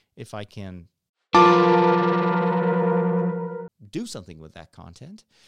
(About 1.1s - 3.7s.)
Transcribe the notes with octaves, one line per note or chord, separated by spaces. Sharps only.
F3 F#3 F4 A#4 B4 A5 D6